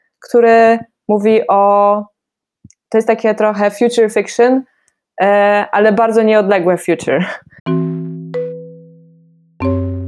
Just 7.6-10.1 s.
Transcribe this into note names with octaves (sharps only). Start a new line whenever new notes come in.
E3 C4 F#4
B4
F#2 C4 G4 C#5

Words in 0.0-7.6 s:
który mówi o. To jest takie trochę future fiction, ale bardzo nieodległe future.